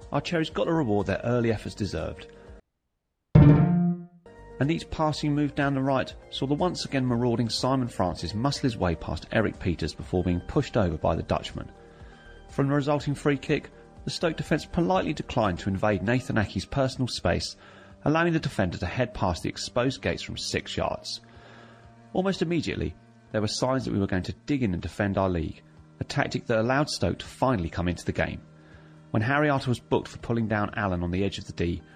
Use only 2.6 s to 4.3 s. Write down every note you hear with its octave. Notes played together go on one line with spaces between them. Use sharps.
D3
D4
D3
F3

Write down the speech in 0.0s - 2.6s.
our cherries got the reward their early efforts deserved.